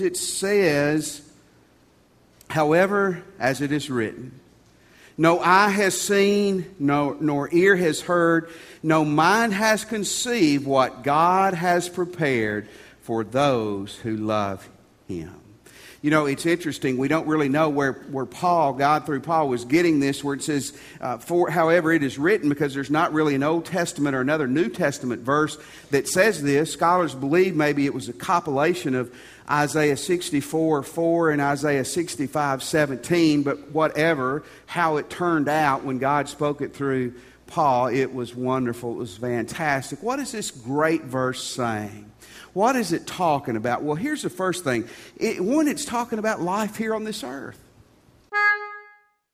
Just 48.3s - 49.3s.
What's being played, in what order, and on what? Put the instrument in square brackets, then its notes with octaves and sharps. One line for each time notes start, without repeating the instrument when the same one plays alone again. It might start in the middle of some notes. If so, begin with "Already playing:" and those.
[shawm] G#4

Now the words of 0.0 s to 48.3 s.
It says, however, as it is written, no eye has seen, no, nor ear has heard, no mind has conceived what God has prepared for those who love him. You know, it's interesting. We don't really know where, where Paul, God through Paul, was getting this, where it says, uh, for, however, it is written, because there's not really an Old Testament or another New Testament verse that says this. Scholars believe maybe it was a compilation of Isaiah 64 4 and Isaiah 65 17, but whatever, how it turned out when God spoke it through Paul, it was wonderful. It was fantastic. What is this great verse saying? What is it talking about? Well, here's the first thing. It, one, it's talking about life here on this earth.